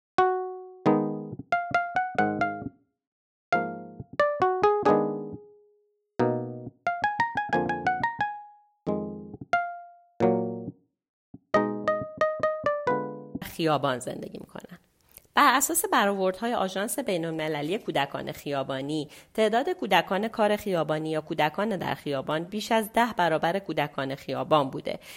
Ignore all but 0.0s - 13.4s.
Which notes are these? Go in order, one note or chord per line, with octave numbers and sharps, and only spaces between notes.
F#4
D#3 G#3 B3 D#4
F5
F5
F#5
G#2 D#3 G#3 F#5
F5
G#2 F3 A#3 F5
D5
F#4
G#4
D#3 G#3 B3 D4 G#4
B2 A#3 D#4
F5
G#5
A#5
G#5
F2 D3 F3 A#3 G#5
G#5
F#5
A#5
G#5
F2 D#3 G#3
F5
A#2 F#3 A#3
B2 G#3 D#4 D#5
D#5
D#5
D#5
D5
D3 G#3 B3 F4 B4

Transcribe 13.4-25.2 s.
خیابان زندگی می‌کنن. بر اساس برآوردهای آژانس بینالمللی کودکان خیابانی تعداد کودکان کار خیابانی یا کودکان در خیابان بیش از ده برابر کودکان خیابان بوده